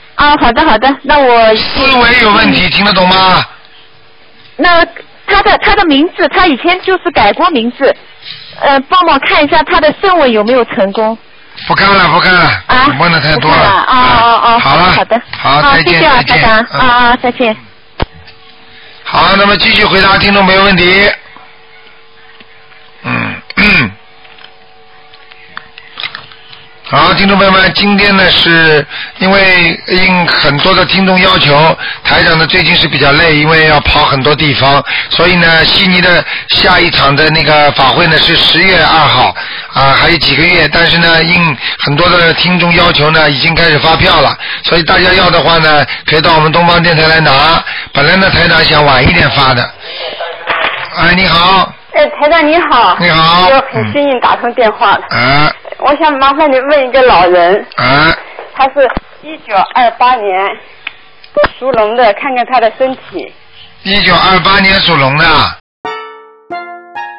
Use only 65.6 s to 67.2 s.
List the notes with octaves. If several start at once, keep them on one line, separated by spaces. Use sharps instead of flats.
A4 F#5 A#5 D6
F4 F5
G#5 A#5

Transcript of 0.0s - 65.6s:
啊，好的好的，那我。思维有问题，听得懂吗？那他的他的名字，他以前就是改过名字，呃，帮忙看一下他的声纹有没有成功。不看了，不看了，啊问的太多了。啊啊啊！好了，好的，好，再见，再见。啊啊，再见。好，那么继续回答听众朋友问题。嗯。好，听众朋友们，今天呢是因为应很多的听众要求，台长呢最近是比较累，因为要跑很多地方，所以呢悉尼的下一场的那个法会呢是十月二号，啊还有几个月，但是呢应很多的听众要求呢已经开始发票了，所以大家要的话呢可以到我们东方电台来拿，本来呢台长想晚一点发的。哎，你好。哎，台长你好。你好。我很幸运打通电话了。啊。我想麻烦你问一个老人，啊，他是一九二八年属龙的，看看他的身体。一九二八年属龙的。